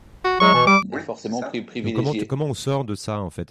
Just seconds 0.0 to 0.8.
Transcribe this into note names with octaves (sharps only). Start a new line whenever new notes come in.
F#4
E2 F#3 G#3 C#6
B2 E3
G3 D6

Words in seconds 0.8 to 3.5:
forcément privilégié. comment, comment on sort de ça en fait?